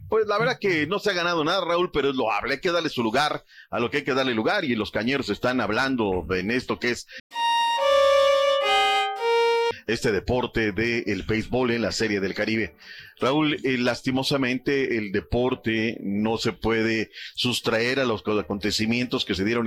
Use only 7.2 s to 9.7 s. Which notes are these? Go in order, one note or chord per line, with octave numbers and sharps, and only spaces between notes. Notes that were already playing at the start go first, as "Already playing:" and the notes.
A#5
C#5 D5
G#4 G5
A#4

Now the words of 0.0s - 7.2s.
Pues la verdad que no se ha ganado nada, Raúl, pero es loable. Hay que darle su lugar a lo que hay que darle lugar. Y los cañeros están hablando en esto que es